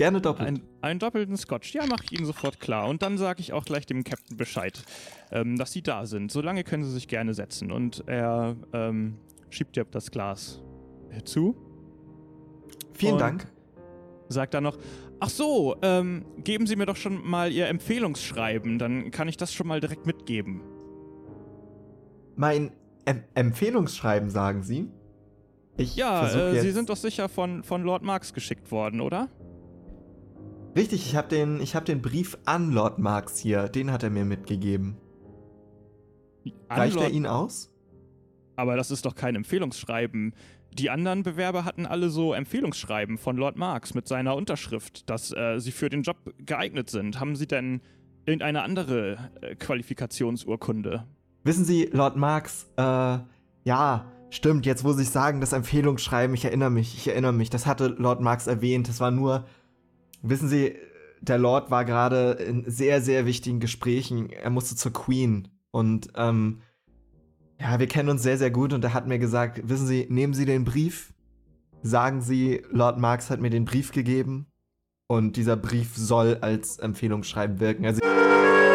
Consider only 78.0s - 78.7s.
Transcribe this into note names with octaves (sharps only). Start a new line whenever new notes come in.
G2 D3 G3 A#4
A#4
A#4
C#5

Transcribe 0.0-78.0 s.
gerne doppelt. Ein, einen doppelten Scotch, ja, mache ich Ihnen sofort klar. Und dann sage ich auch gleich dem Captain Bescheid, ähm, dass Sie da sind. Solange können Sie sich gerne setzen. Und er ähm, schiebt dir das Glas zu, Vielen Dank. sagt dann noch, ach so, ähm, geben Sie mir doch schon mal Ihr Empfehlungsschreiben, dann kann ich das schon mal direkt mitgeben. Mein em Empfehlungsschreiben, sagen Sie? Ich Ja, äh. Sie sind doch sicher von, von Lord Marx geschickt worden, oder? Richtig, ich habe den, ich hab den Brief an Lord Marx hier. Den hat er mir mitgegeben. An Reicht er Lord- Ihnen aus? Aber das ist doch kein Empfehlungsschreiben. Die anderen Bewerber hatten alle so Empfehlungsschreiben von Lord Marx mit seiner Unterschrift, dass äh, sie für den Job geeignet sind. Haben Sie denn irgendeine andere äh, Qualifikationsurkunde? Wissen Sie, Lord Marx, äh, ja, stimmt, jetzt wo Sie sagen, das Empfehlungsschreiben, ich erinnere mich, ich erinnere mich, das hatte Lord Marx erwähnt, das war nur, wissen Sie, der Lord war gerade in sehr, sehr wichtigen Gesprächen, er musste zur Queen und, ähm, ja, wir kennen uns sehr, sehr gut und er hat mir gesagt, wissen Sie, nehmen Sie den Brief, sagen Sie, Lord Marx hat mir den Brief gegeben und dieser Brief soll als Empfehlungsschreiben wirken. Also